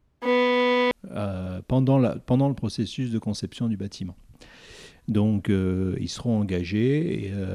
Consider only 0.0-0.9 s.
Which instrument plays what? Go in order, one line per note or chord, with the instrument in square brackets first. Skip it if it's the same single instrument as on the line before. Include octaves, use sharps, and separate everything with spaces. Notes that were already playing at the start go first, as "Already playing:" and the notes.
[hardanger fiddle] B3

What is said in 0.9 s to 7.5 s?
euh, pendant, la, pendant le processus de conception du bâtiment. Donc euh, ils seront engagés